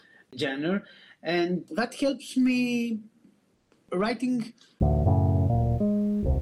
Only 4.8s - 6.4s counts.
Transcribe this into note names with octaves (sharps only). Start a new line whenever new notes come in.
A1 D2
F#2 A2 C#3
D1 A#2
G#3
D#1 C2